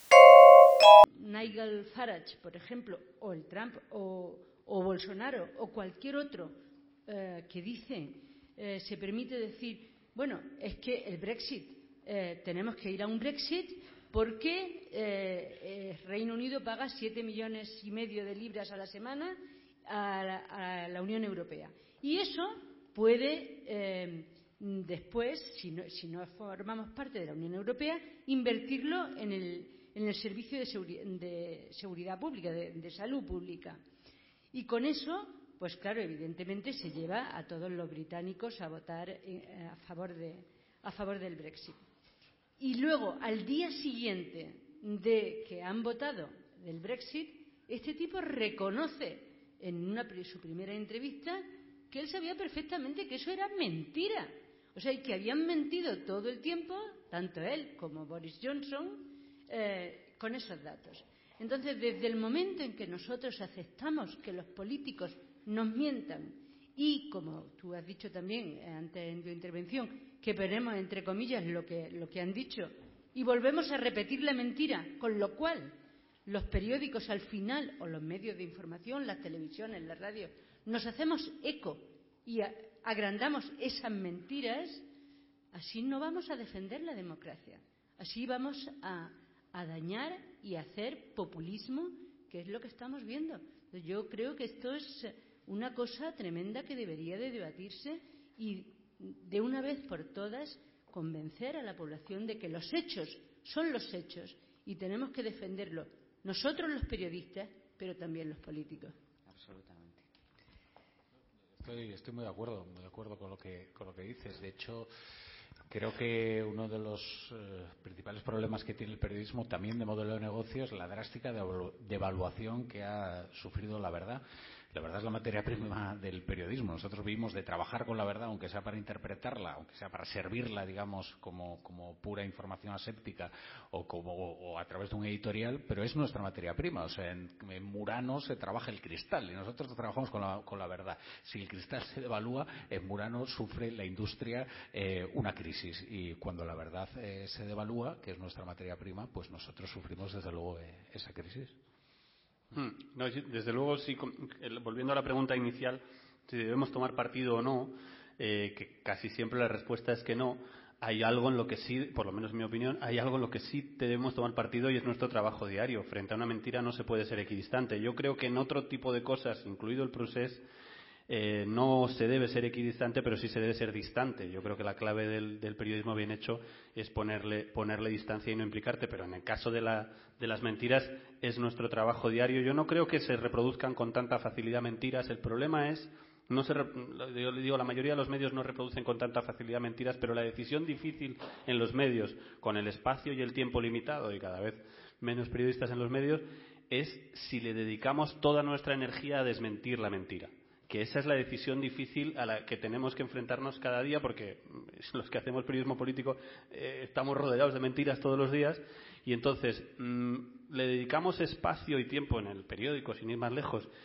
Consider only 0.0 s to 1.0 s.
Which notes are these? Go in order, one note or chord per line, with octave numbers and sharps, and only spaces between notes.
C5 C#5 D#5 F5 C6 C#6
D#5 E5 G#5 B5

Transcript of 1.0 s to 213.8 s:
Nigel Farage, por ejemplo, o el Trump, o, Bolsonaro, o cualquier otro eh, que dice, eh, se permite decir, bueno, es que el Brexit, eh, tenemos que ir a un Brexit porque eh, eh, Reino Unido paga siete millones y medio de libras a la semana a la, Unión Europea. Y eso puede eh, después, si no, formamos parte de la Unión Europea, invertirlo en el, en el servicio de, seguri de seguridad pública, de, de, salud pública. Y con eso, pues claro, evidentemente se lleva a todos los británicos a votar a, favor de, a favor del Brexit. Y luego, al día siguiente de que han votado del Brexit, este tipo reconoce en una, su primera entrevista que él sabía perfectamente que eso era mentira. O sea, que habían mentido todo el tiempo, tanto él como Boris Johnson, eh, con esos datos. Entonces, desde el momento en que nosotros aceptamos que los políticos nos mientan y, como tú has dicho también antes en tu intervención, que ponemos entre comillas lo que, lo que han dicho y volvemos a repetir la mentira, con lo cual los periódicos al final, o los medios de información, las televisiones, la radio, nos hacemos eco y agrandamos esas mentiras, así no vamos a defender la democracia. Así vamos a, a dañar y a hacer populismo, que es lo que estamos viendo. Yo creo que esto es una cosa tremenda que debería de debatirse y de una vez por todas convencer a la población de que los hechos son los hechos y tenemos que defenderlo nosotros los periodistas, pero también los políticos. Absolutamente. Estoy, estoy muy de acuerdo, muy de acuerdo con lo que, con lo que dices. De hecho, Creo que uno de los eh, principales problemas que tiene el periodismo, también de modelo de negocio, es la drástica devaluación que ha sufrido la verdad. La verdad es la materia prima del periodismo. Nosotros vivimos de trabajar con la verdad, aunque sea para interpretarla, aunque sea para servirla, digamos, como, pura información aséptica o, a través de un editorial, pero es nuestra materia prima. O sea, en, Murano se trabaja el cristal y nosotros trabajamos con la, con la verdad. Si el cristal se devalúa, en Murano sufre la industria eh, una crisis y cuando la verdad eh, se devalúa, que es nuestra materia prima, pues nosotros sufrimos desde luego eh, esa crisis. No, desde luego, volviendo a la pregunta inicial, si debemos tomar partido o no, eh, que casi siempre la respuesta es que no, hay algo en lo que sí, por lo menos en mi opinión, hay algo en lo que sí debemos tomar partido y es nuestro trabajo diario. Frente a una mentira no se puede ser equidistante. Yo creo que en otro tipo de cosas, incluido el procés, eh, no se debe ser equidistante, pero sí se debe ser distante. Yo creo que la clave del, del, periodismo bien hecho es ponerle, ponerle distancia y no implicarte, pero en el caso de, la, de las mentiras es nuestro trabajo diario. Yo no creo que se reproduzcan con tanta facilidad mentiras. El problema es no se, yo le digo, la mayoría de los medios no reproducen con tanta facilidad mentiras, pero la decisión difícil en los medios, con el espacio y el tiempo limitado y cada vez menos periodistas en los medios, es si le dedicamos toda nuestra energía a desmentir la mentira que esa es la decisión difícil a la que tenemos que enfrentarnos cada día porque los que hacemos periodismo político eh, estamos rodeados de mentiras todos los días. Y entonces mmm, le dedicamos espacio y tiempo en el periódico sin ir más lejos